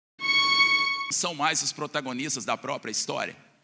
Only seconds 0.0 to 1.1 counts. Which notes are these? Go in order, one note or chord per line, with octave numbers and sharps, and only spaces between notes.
C#6 C#7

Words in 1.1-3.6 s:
são mais os protagonistas da própria história?